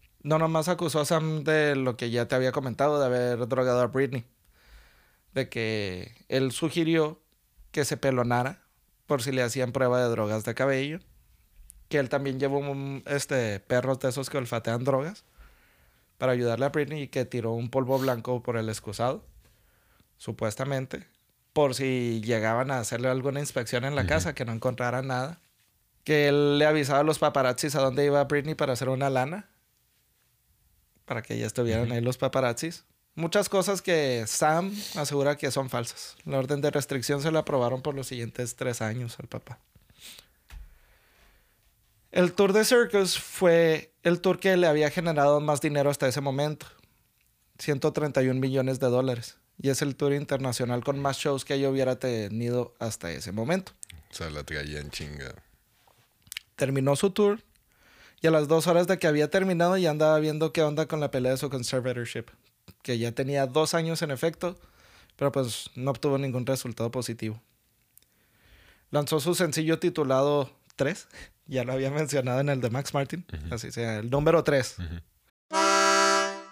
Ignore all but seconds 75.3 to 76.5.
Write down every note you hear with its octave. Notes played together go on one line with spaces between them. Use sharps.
G3 E4